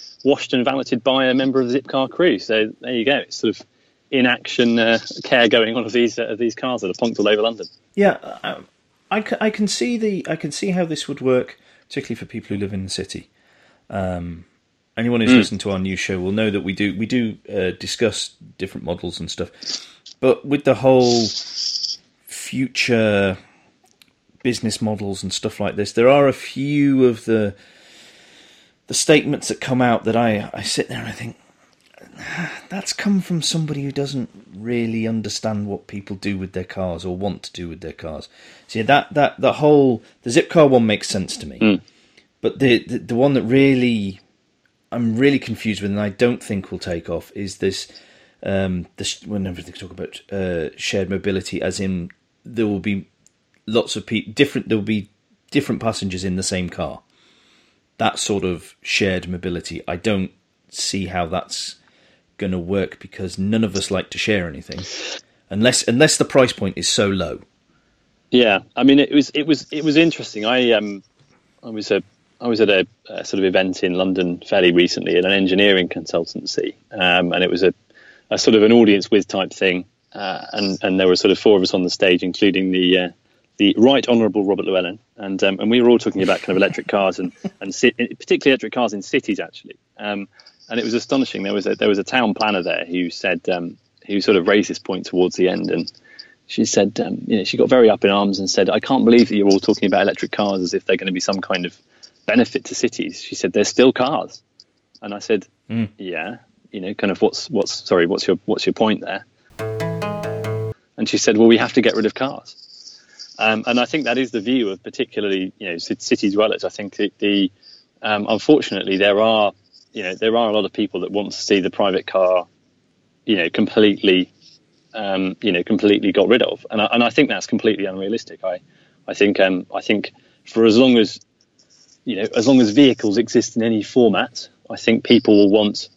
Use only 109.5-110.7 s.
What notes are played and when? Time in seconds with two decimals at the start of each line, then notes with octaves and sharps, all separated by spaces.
109.59 A2
109.80 E3
110.02 G#3
110.23 A2
110.44 A2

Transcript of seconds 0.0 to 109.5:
washed and valeted by a member of the Zipcar crew. So there you go. It's sort of in action uh, care going on of these uh, of these cars that are punked all over London. Yeah, I, I, I, can see the I can see how this would work, particularly for people who live in the city. Um, anyone who's mm. listened to our new show will know that we do we do uh, discuss different models and stuff, but with the whole future business models and stuff like this, there are a few of the the statements that come out that I I sit there and I think that's come from somebody who doesn't really understand what people do with their cars or want to do with their cars. See that that the whole the Zipcar one makes sense to me, mm. but the, the, the one that really I'm really confused with, and I don't think will take off, is this. Um, this whenever they talk about uh, shared mobility, as in there will be lots of people different. There will be different passengers in the same car. That sort of shared mobility, I don't see how that's going to work because none of us like to share anything unless unless the price point is so low. Yeah, I mean it was it was it was interesting. I um I was a I was at a, a sort of event in London fairly recently at an engineering consultancy, um, and it was a, a sort of an audience with type thing, uh, and and there were sort of four of us on the stage, including the uh, the Right Honourable Robert Llewellyn, and um, and we were all talking about kind of electric cars and and particularly electric cars in cities actually. Um, and it was astonishing. There was a there was a town planner there who said um, who sort of raised this point towards the end, and she said, um, you know, she got very up in arms and said, "I can't believe that you're all talking about electric cars as if they're going to be some kind of benefit to cities." She said, "They're still cars," and I said, mm. "Yeah, you know, kind of what's what's sorry, what's your what's your point there?"